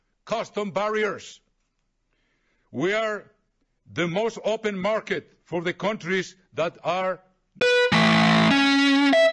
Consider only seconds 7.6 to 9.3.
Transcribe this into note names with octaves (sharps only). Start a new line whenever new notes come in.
B4
E3 A3
C#4
E5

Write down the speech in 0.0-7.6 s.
custom barriers. We are the most open market for the countries that are